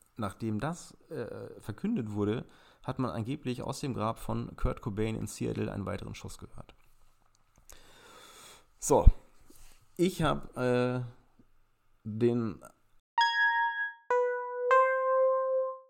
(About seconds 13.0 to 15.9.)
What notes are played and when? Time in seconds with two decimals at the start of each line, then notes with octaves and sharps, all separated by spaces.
13.18 A#5 G#6
14.10 B4
14.71 C5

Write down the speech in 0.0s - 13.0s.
nachdem das äh, verkündet wurde, hat man angeblich aus dem Grab von Kurt Cobain in Seattle einen weiteren Schuss gehört. So, ich habe äh, den